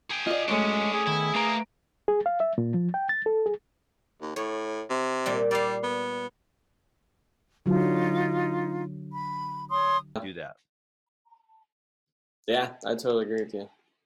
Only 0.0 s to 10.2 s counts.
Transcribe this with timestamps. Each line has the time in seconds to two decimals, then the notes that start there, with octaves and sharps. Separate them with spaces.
0.10 G#4 G5
0.27 F4 D5 D#5
0.48 F#2 F#3 G#3 A3 C#4 D4 C#5
0.94 G#4
1.07 D#3 B3 E4
1.35 A3 A#3 D4 B4 A#5
2.08 G#4
2.26 F5
2.40 E5
2.58 A#2
2.74 F3
2.94 G5
3.09 A6
3.26 A4
3.46 G#4
4.22 D#2
4.36 A2 C#5
4.90 C3
5.26 A#2 G3
5.51 G3 D5 F5
5.83 B3
7.66 D3 F#3 D#4 F4
9.13 B5
9.70 C#5 C6 D#6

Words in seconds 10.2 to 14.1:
and do that. Yeah, I totally agree with you.